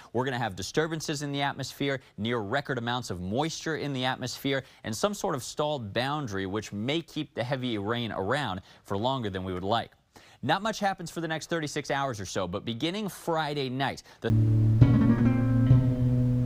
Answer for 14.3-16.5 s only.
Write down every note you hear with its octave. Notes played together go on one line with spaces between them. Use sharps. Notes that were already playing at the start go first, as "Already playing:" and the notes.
Already playing: A2 D4
A#2 C#4
G#3
A3
A#3
B3
C4
B2